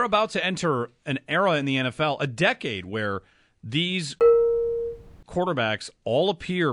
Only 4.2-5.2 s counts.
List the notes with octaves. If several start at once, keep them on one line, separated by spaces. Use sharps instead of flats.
A#4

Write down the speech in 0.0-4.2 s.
about to enter an era in the NFL, a decade where these